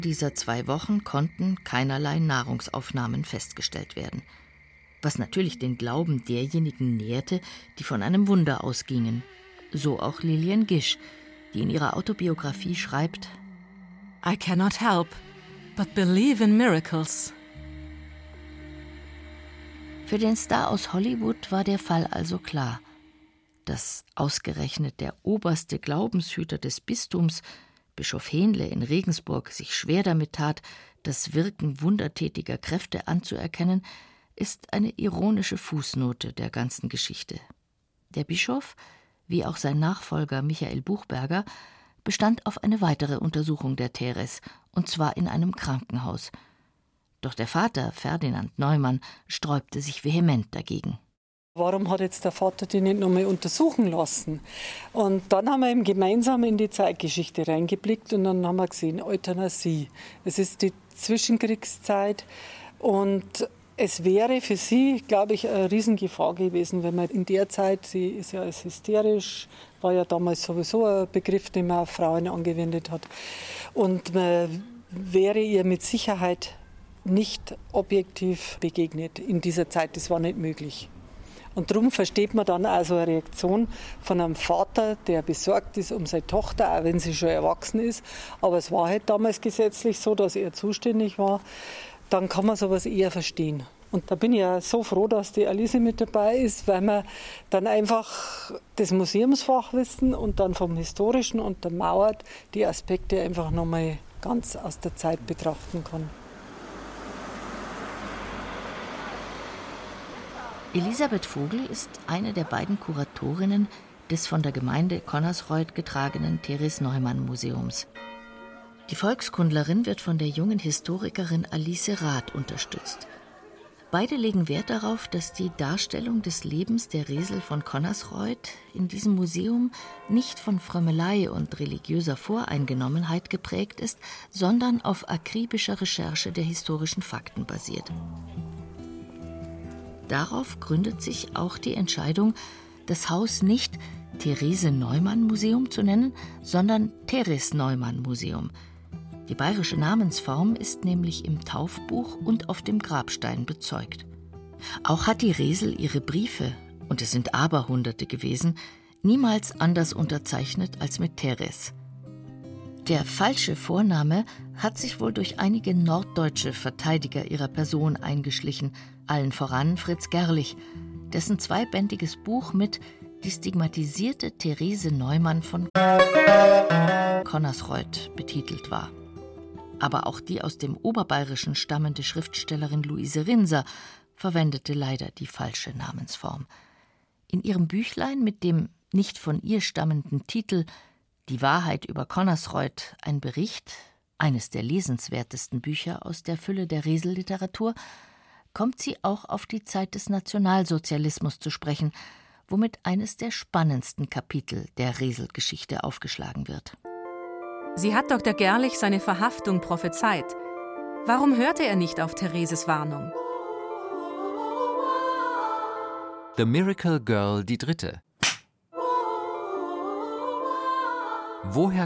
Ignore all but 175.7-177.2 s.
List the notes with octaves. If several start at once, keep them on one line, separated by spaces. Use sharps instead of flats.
F#3
C#5
D#4
G3
E3
F#3